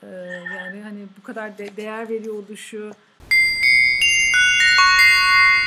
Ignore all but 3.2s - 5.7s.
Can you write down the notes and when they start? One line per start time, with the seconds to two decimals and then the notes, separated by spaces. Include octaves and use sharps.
3.31 C7
3.63 C#7
4.02 F7
4.34 F#6
4.60 A#6
4.78 C#6
4.99 C7